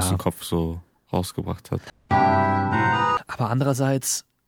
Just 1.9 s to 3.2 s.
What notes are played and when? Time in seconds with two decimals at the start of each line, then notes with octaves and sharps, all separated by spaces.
2.11 G2 C3 F#3 D4 E4 G4 E5
2.72 A2 F#3 E4 C5 F#5 A#5
2.92 G#4 B4 A#5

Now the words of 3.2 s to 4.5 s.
Aber andererseits,